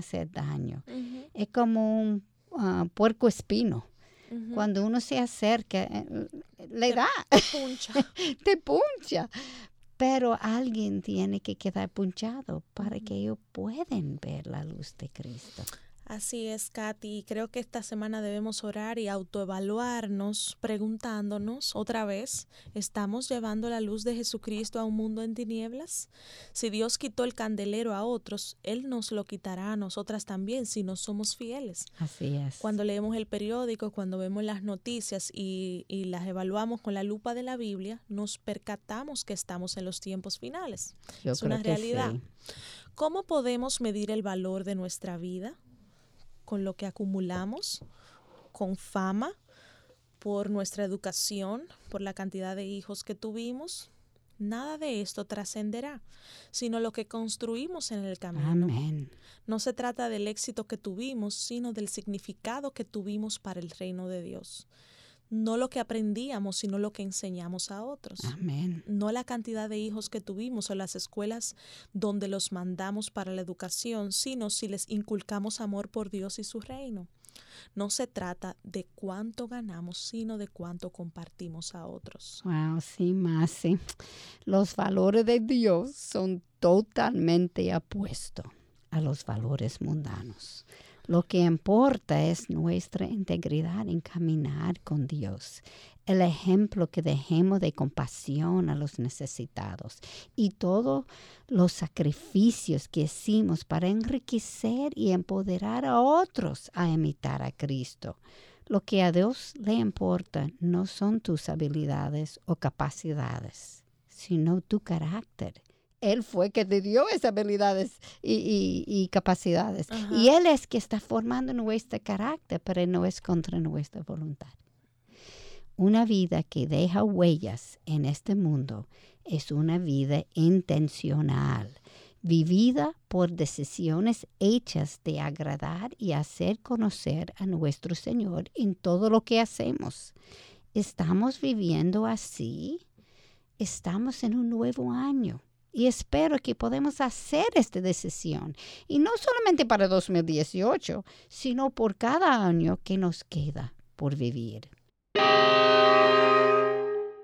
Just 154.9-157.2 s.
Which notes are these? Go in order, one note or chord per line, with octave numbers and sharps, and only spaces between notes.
C3 G#4 D#5 G5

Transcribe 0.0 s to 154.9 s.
hacer daño. Es como un uh, puerco espino. Cuando uno se acerca, eh, le da, puncha. te puncha. Pero alguien tiene que quedar punchado para que ellos puedan ver la luz de Cristo. Así es, Katy. Creo que esta semana debemos orar y autoevaluarnos, preguntándonos otra vez, ¿estamos llevando la luz de Jesucristo a un mundo en tinieblas? Si Dios quitó el candelero a otros, Él nos lo quitará a nosotras también si no somos fieles. Así es. Cuando leemos el periódico, cuando vemos las noticias y, y las evaluamos con la lupa de la Biblia, nos percatamos que estamos en los tiempos finales. Yo es creo una que realidad. sí. ¿Cómo podemos medir el valor de nuestra vida? ¿Con lo que acumulamos? ¿Con fama? ¿Por nuestra educación? ¿Por la cantidad de hijos que tuvimos? Nada de esto trascenderá, sino lo que construimos en el camino. Amén. No se trata del éxito que tuvimos, sino del significado que tuvimos para el reino de Dios. No lo que aprendíamos, sino lo que enseñamos a otros. Amén. No la cantidad de hijos que tuvimos o las escuelas donde los mandamos para la educación, sino si les inculcamos amor por Dios y su reino. No se trata de cuánto ganamos, sino de cuánto compartimos a otros. Wow, sí, más sí. Los valores de Dios son totalmente opuestos a los valores mundanos. Lo que importa es nuestra integridad en caminar con Dios, el ejemplo que dejemos de compasión a los necesitados y todos los sacrificios que hicimos para enriquecer y empoderar a otros a imitar a Cristo. Lo que a Dios le importa no son tus habilidades o capacidades, sino tu carácter. Él fue que te dio esas habilidades y, y- y capacidades. Ajá. Y Él es que está formando nuestro carácter, pero no es contra nuestra voluntad. Una vida que deja huellas en este mundo es una vida intencional, vivida por decisiones hechas de agradar y hacer conocer a nuestro Señor en todo lo que hacemos. ¿Estamos viviendo así? Estamos en un nuevo año y espero que podamos hacer esta decisión. Y no solamente para 2018, sino por cada año que nos queda por vivir.